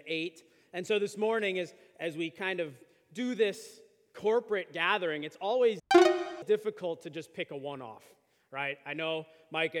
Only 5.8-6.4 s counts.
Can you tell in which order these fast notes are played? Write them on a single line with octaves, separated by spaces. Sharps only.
G5 F4 F#4 F#5 D#5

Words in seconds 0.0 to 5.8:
8. And so this morning, as, as we kind of do this corporate gathering, it's always